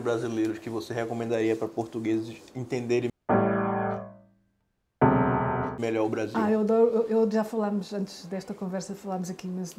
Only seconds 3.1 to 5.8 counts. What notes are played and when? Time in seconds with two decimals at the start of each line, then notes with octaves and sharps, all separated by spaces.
3.29 A1 A2 G3
5.01 E1 D2 C3 F#3